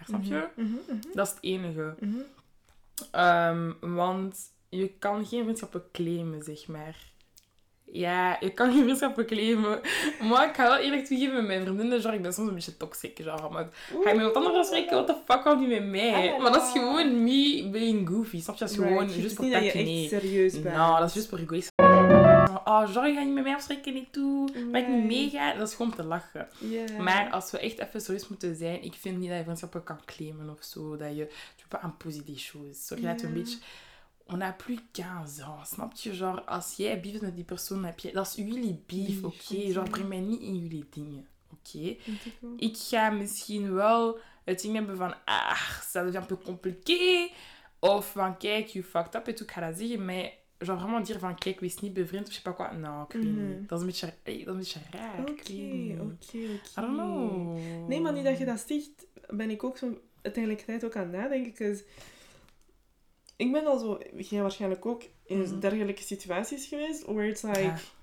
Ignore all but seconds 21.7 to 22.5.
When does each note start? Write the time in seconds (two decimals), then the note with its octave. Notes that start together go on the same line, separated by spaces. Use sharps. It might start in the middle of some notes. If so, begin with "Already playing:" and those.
21.79 F#3 C#5
21.94 C#5
22.09 C#2 D5
22.24 E5